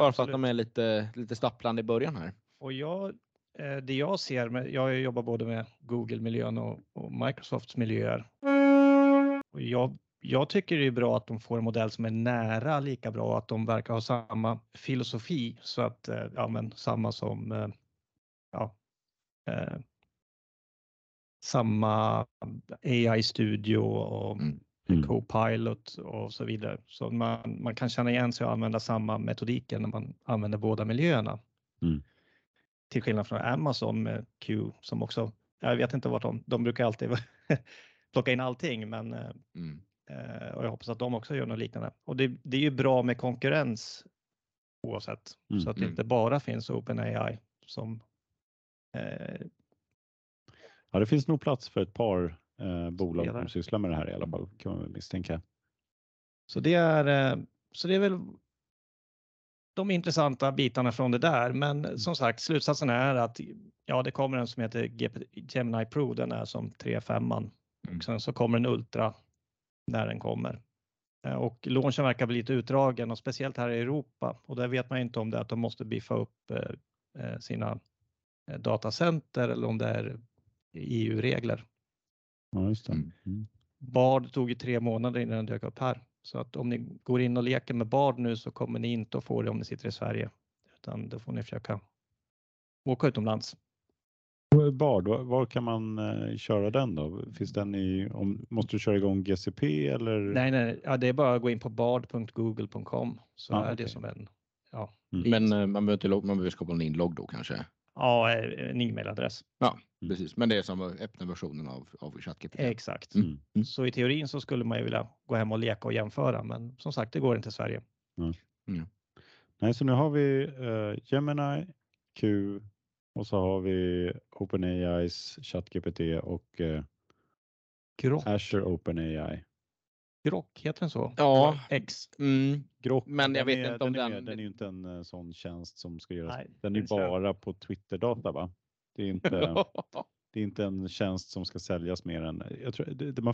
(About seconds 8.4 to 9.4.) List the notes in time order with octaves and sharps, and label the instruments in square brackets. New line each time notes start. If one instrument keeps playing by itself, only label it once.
[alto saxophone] C#4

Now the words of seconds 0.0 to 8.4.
Bara för att absolut. de är lite, lite stapplande i början här. Och jag, eh, det jag ser, jag jobbar både med Google-miljön och, och Microsofts miljöer.